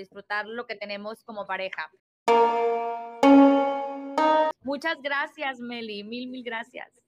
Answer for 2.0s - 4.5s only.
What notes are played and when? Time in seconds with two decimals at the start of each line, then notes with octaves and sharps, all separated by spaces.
2.28 A#3
3.23 C#4
4.18 D#4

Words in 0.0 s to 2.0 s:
Disfrutar lo que tenemos como pareja.